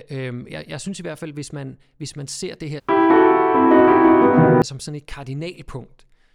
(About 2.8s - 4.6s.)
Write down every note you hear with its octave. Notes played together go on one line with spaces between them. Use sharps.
E4 G4
F#4 A4
C4 E4
D#4 F#4
E4 G4
D#4 F#4
G3 B3
B2 D#3